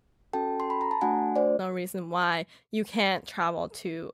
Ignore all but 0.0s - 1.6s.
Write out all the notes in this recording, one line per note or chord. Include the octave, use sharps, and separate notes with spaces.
C#4 F#4 A4 G5 A5
C6
B5
A#5
A5
A3 D4 F#4 F#5 G#5
C5 D5